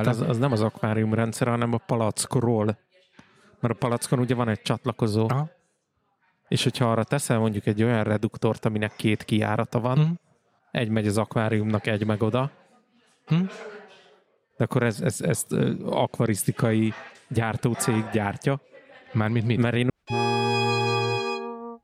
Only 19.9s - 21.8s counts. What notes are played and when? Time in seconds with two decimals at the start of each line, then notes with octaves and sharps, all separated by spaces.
20.10 A#2 A#3 G4 G#5